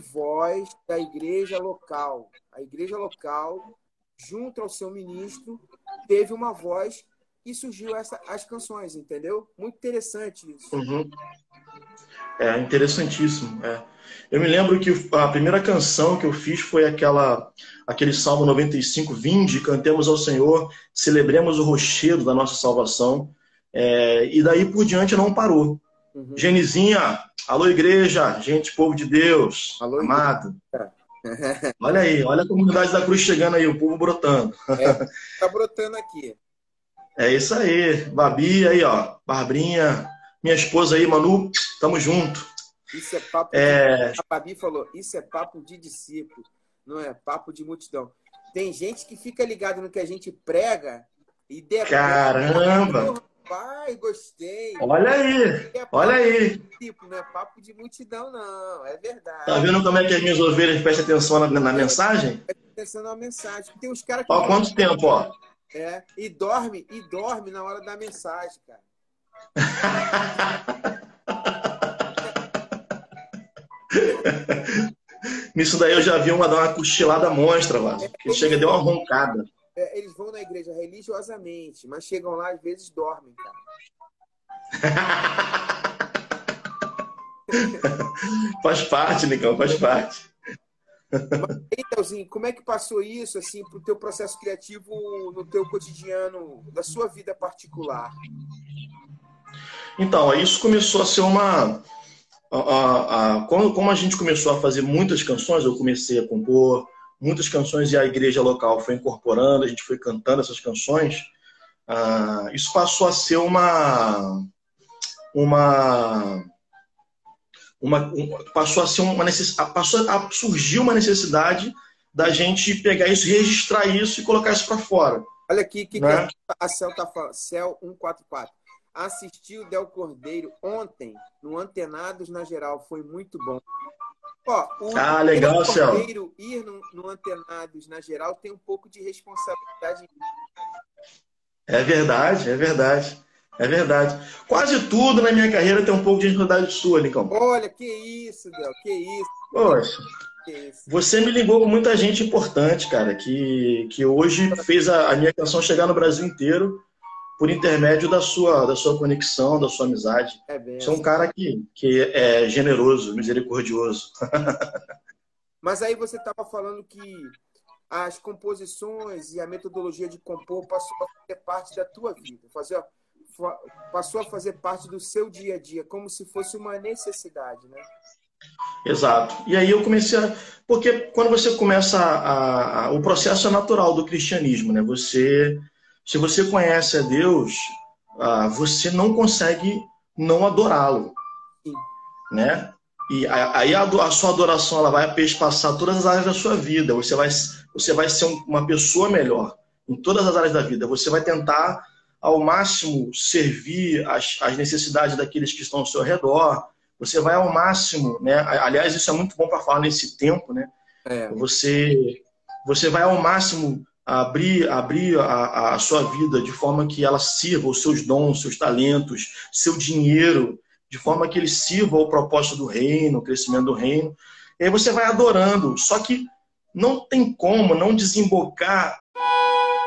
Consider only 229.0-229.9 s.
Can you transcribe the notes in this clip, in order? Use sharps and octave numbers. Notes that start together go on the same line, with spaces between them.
B4 G#5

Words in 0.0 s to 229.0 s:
voz da igreja local. A igreja local junto ao seu ministro, teve uma voz e surgiu essa, as canções, entendeu? Muito interessante isso. Uhum. É interessantíssimo. É. Eu me lembro que a primeira canção que eu fiz foi aquela, aquele Salmo 95, Vinde, cantemos ao Senhor, celebremos o rochedo da nossa salvação. É, e daí por diante não parou. Uhum. Genizinha, alô igreja, gente, povo de Deus, alô, amado. Igreja. Olha aí, olha a comunidade da Cruz chegando aí, o povo brotando. É, tá brotando aqui. É isso aí. Babi aí, ó. Barbrinha, minha esposa aí, Manu, tamo junto. Isso é papo. É... De... A Babi falou: isso é papo de discípulo, não é papo de multidão. Tem gente que fica ligado no que a gente prega e depois. Caramba! Pai, gostei. Olha aí, é olha aí. Tipo, não é papo de multidão, não. É verdade. Tá vendo como é que as minhas ovelhas prestam atenção na, na mensagem? Prestam atenção na mensagem. Tem uns caras que. Ó, quanto tempo, ó? É, e dorme, e dorme na hora da mensagem, cara. Nisso daí eu já vi uma dar uma cochilada monstra lá. Que chega deu uma roncada é, eles vão na igreja religiosamente, mas chegam lá às vezes dormem, cara. faz parte, Nicão, faz parte. Então, como é que passou isso assim para o teu processo criativo no teu cotidiano, da sua vida particular? Então, isso começou a ser uma. A, a, a, quando, como a gente começou a fazer muitas canções, eu comecei a compor, muitas canções e a igreja local foi incorporando, a gente foi cantando essas canções, ah, isso passou a ser uma uma uma, passou a ser uma necessidade, passou a surgir uma necessidade da gente pegar isso, registrar isso e colocar isso para fora. Olha aqui que, né? que a Cel tá falando, Cel 144. Assisti o Del Cordeiro ontem no Antenados na Geral, foi muito bom. Ó, o ah, legal, Cordeiro ir no, no Antenados na Geral tem um pouco de responsabilidade. É verdade, é verdade. É verdade. Quase tudo na minha carreira tem um pouco de responsabilidade sua, Nicão. Olha, que isso, Del, que isso. Poxa. Você me ligou com muita gente importante, cara, que, que hoje fez a, a, minha canção chegar no Brasil inteiro por intermédio da sua, da sua conexão, da sua amizade. É bem Você é um assim. cara que, que é generoso, misericordioso. Mas aí você estava falando que as composições e a metodologia de compor passou a fazer parte da tua vida, fazer, passou a fazer parte do seu dia a dia, como se fosse uma necessidade, né? Exato. E aí eu comecei a. Porque quando você começa a, a, o processo é natural do cristianismo, né? Você, se você conhece a Deus, ah, você não consegue não adorá-lo, né? E aí a, a, sua adoração ela vai perspassar todas as áreas da sua vida. Você vai, você vai ser uma pessoa melhor em todas as áreas da vida. Você vai tentar ao máximo servir as, as necessidades daqueles que estão ao seu redor você vai ao máximo, né? Aliás, isso é muito bom para falar nesse tempo, né? É. Você, você vai ao máximo abrir, abrir a, a sua vida de forma que ela sirva os seus dons, seus talentos, seu dinheiro, de forma que ele sirva ao propósito do reino, o crescimento do reino. E aí você vai adorando. Só que não tem como não desembocar